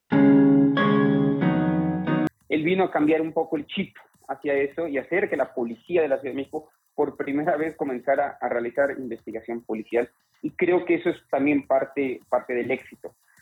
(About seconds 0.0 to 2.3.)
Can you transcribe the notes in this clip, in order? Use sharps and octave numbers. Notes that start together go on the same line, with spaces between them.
D#2 C#3 G#3 C#4
D#2 C#3 G#3 C#4 C#5
F2 D#3 F#3 B3 D#4
D#3 F#3 B3 D#4